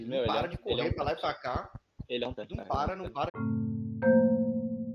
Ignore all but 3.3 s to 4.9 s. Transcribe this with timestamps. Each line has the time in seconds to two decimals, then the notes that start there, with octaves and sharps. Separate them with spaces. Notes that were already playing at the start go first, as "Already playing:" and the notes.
3.34 F#2 A2 C#3 A3 C4
4.02 F3 A3 A#3 C5 A#5 G6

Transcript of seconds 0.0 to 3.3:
Ele meu, não para é, de correr é um pra lá e pra cá. Ele é um tanque. Não é, para, não para.